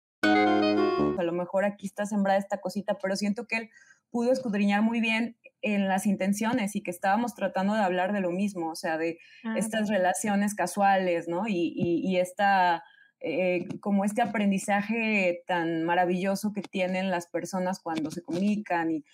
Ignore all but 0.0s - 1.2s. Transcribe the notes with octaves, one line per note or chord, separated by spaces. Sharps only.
G#2 D#4 F#5
G#4 C5
F4
D#5
F4 F#4
D2